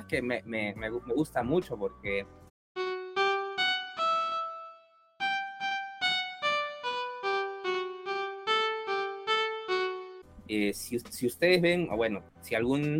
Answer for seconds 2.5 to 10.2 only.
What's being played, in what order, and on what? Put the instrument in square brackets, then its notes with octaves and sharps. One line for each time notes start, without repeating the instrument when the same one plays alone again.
[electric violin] F#4
G4
F#5
E5
G5
G5
F#5
D5
B4
G4
F#4
G4
A4
G4
A4
F#4